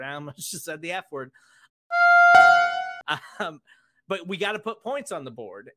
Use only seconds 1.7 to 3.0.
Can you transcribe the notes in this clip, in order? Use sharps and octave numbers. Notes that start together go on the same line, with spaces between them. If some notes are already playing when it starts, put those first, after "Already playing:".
F5
F#5